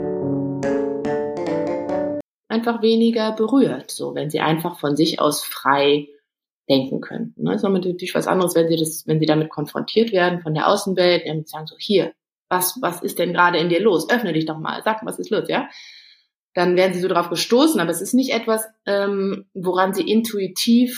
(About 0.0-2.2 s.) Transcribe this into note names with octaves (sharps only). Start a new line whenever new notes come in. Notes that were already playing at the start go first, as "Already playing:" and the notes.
Already playing: D3 F#3
C#3
C#3 A3
D3 A3
F3
E3 D4
F3
F#3 D4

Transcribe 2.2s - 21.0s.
einfach weniger berührt, so wenn sie einfach von sich aus frei denken können. Ne? Das ist natürlich was anderes, wenn sie das, wenn sie damit konfrontiert werden von der Außenwelt, und sagen so, hier, was, was ist denn gerade in dir los? Öffne dich doch mal, sag, was ist los, ja? Dann werden sie so darauf gestoßen, aber es ist nicht etwas, ähm, woran sie intuitiv